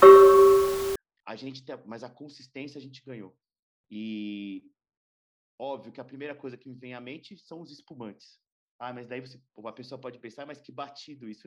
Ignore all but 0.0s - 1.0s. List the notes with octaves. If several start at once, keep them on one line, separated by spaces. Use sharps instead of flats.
G4 C#5 C#6 E6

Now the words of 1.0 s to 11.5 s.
a gente tem, mas a consistência a gente ganhou. E óbvio que a primeira coisa que me vem à mente são os espumantes. Ah, mas daí você, uma pessoa pode pensar, mas que batido isso?